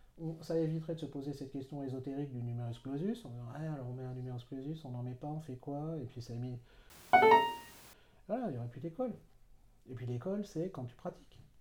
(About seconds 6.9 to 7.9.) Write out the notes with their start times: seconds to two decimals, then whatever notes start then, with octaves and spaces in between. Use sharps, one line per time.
7.13 F#5
7.22 A4
7.31 A#5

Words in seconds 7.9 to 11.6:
Voilà, il n'y aurait plus d'école. Et puis l'école, c'est quand tu pratiques.